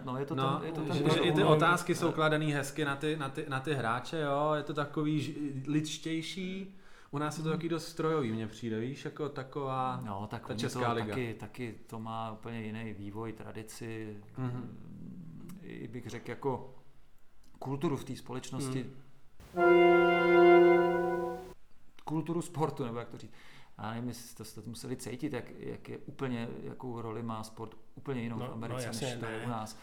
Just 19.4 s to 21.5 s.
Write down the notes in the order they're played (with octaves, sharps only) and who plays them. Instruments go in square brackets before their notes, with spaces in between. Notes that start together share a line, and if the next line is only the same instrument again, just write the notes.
[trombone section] F3 F#4 B4 [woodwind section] F4 F5